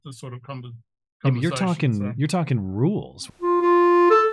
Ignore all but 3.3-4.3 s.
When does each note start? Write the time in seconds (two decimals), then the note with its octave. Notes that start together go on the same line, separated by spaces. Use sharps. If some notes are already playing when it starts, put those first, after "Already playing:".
3.42 F4
3.62 F4
4.10 A4